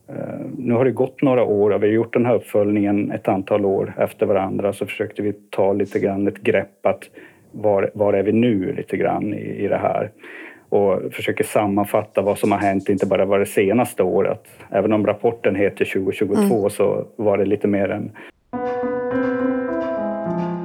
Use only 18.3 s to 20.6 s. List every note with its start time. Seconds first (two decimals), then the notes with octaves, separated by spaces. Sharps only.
18.53 B3
18.83 B3
19.11 C4
19.40 C4
19.68 E4
19.97 G#3
20.26 F3